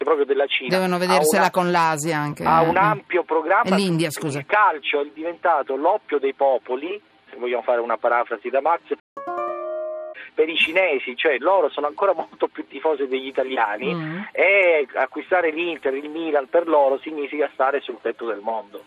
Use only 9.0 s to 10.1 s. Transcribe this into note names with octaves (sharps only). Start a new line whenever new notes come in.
C#5
F4
D5
D#5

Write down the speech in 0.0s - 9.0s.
proprio della Cina, Devono vedersela una- con l'Asia anche. ha un ampio programma. L'India, scusa. Il calcio è diventato l'oppio dei popoli, se vogliamo fare una parafrasi da Max,